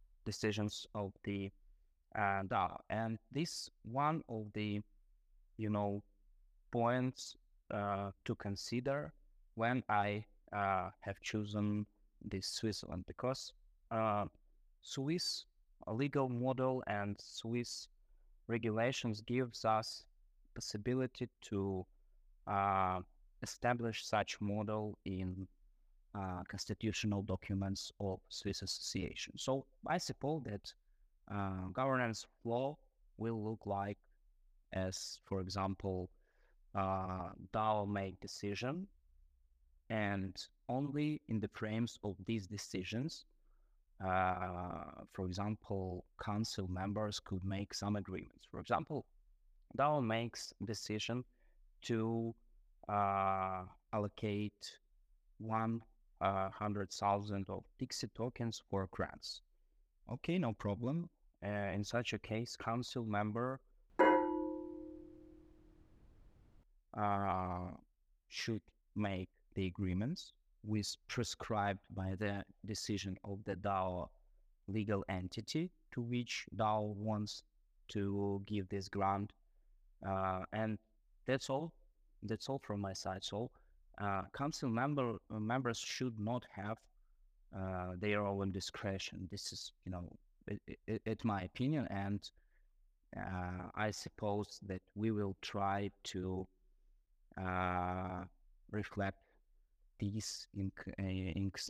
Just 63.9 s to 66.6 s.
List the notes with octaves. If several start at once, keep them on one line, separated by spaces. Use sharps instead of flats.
D#4 F4 C5